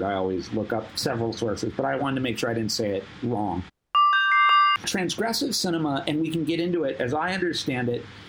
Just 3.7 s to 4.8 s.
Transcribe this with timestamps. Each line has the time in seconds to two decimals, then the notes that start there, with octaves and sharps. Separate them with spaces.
3.95 D6
4.13 G6
4.32 C7
4.49 D6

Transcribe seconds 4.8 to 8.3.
Transgressive cinema, and we can get into it as I understand it,